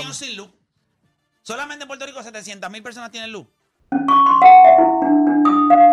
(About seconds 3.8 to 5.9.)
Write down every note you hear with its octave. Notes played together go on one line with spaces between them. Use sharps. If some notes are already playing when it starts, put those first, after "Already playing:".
C#4
C#6
C6
F#5
E5
E4
D4
D4
D#6
F5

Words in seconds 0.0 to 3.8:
millón sin luz. Solamente en Puerto Rico 700 mil personas tienen luz.